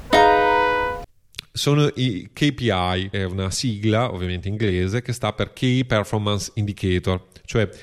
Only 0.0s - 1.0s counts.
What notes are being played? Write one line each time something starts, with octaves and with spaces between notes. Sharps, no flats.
D#4 G#4 B4 F5 A#5